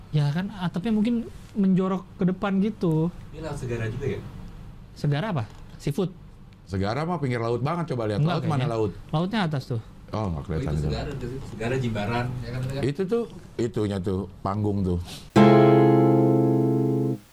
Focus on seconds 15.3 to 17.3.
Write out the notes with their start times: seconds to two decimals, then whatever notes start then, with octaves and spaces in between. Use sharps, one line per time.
15.36 C3 G#3 E4 F4 G#4 A4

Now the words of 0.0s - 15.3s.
Ya kan atapnya mungkin menjorok ke depan gitu. Ini laut segara juga ya? Segara apa? Seafood. Segara mah pinggir laut banget coba lihat. Enggak, laut mana kayaknya. laut? Lautnya atas tuh. Oh nggak Oh, kelihatan itu itu. segara, itu segara Jimbaran, ya kan? itu kan? Itu tuh itunya tuh panggung tuh.